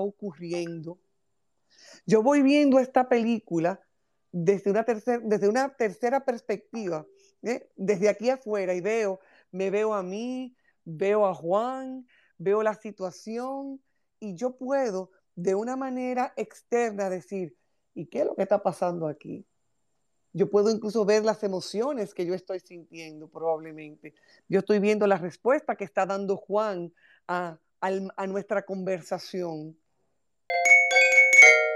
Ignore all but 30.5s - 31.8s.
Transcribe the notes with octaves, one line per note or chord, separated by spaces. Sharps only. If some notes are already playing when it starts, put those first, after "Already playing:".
Already playing: C5 F5
C#7
C5 F#5 C#7
D#7
C#7
C#7
A#4 D#5 F#5 C7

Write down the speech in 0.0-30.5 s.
ocurriendo. Yo voy viendo esta película desde una, desde una tercera perspectiva, ¿eh? desde aquí afuera y veo, me veo a mí, veo a Juan, veo la situación y yo puedo de una manera externa decir, ¿y qué es lo que está pasando aquí? Yo puedo incluso ver las emociones que yo estoy sintiendo probablemente. Yo estoy viendo la respuesta que está dando Juan a, a nuestra conversación.